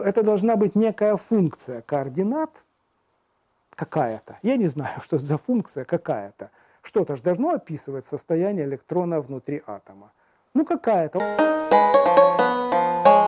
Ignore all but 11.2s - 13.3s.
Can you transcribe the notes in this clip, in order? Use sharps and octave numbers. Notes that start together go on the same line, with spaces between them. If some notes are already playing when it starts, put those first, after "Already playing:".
Already playing: G#3 A#4
D#4
G#3 B4
C#5
F3
C#5
B3 B4
F3
G#3 C#5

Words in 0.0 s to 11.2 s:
это должна быть некая функция координат какая-то. Я не знаю, что за функция какая-то. Что-то же должно описывать состояние электрона внутри атома. Ну, какая-то.